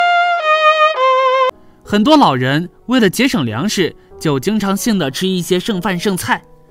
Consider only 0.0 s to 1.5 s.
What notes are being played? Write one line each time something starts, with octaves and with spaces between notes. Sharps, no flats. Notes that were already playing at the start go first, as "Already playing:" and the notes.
Already playing: F5
D#5
C5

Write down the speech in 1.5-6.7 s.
很多老人为了节省粮食，就经常性的吃一些剩饭剩菜。